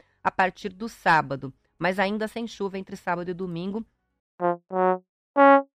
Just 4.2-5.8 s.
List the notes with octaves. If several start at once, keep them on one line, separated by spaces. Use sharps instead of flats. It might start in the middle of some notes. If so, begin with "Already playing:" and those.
F3
F#3
C#4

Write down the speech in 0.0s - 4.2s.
a partir do sábado, mas ainda sem chuva entre sábado e domingo